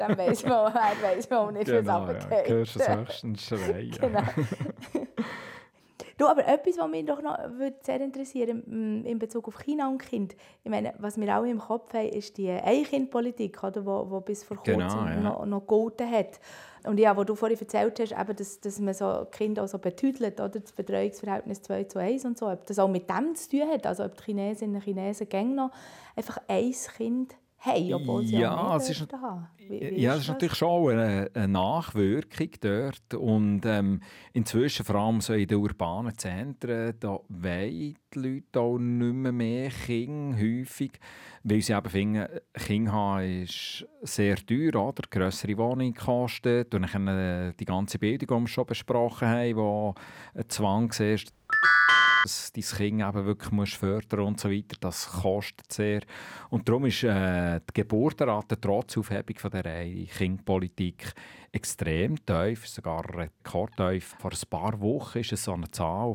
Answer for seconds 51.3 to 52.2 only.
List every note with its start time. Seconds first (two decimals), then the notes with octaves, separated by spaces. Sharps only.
51.50 E6 A6
51.63 D6 E6 F#6 G#6 B6
51.88 C6 D6 F#6 B6 G7
52.08 B6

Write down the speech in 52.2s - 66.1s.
dass dein Kind eben wirklich musst fördern und so weiter, das kostet sehr. Und darum ist äh, die Geburtenrate trotz Aufhebung von der Kindpolitik extrem tief, sogar rekordtief. Vor ein paar Wochen ist so eine Zahl